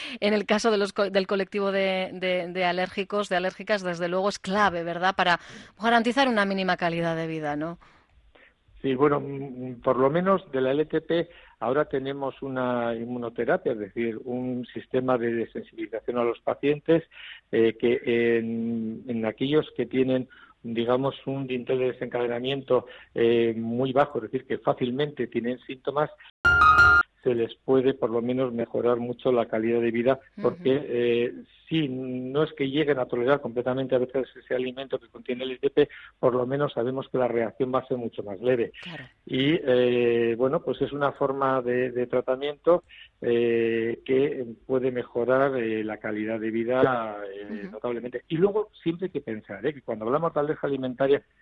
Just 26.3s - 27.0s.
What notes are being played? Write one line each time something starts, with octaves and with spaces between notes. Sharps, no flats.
F6
D#6
F6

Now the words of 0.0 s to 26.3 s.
en el caso de los, del colectivo de, de alérgicos, de alérgicas, desde luego es clave, ¿verdad?, para garantizar una mínima calidad de vida, ¿no? Sí, bueno, mm, por lo menos de la LTP ahora tenemos una inmunoterapia, es decir, un sistema de sensibilización a los pacientes eh, que en, aquellos que tienen digamos, un dintel de desencadenamiento eh, muy bajo, es decir, que fácilmente tienen síntomas,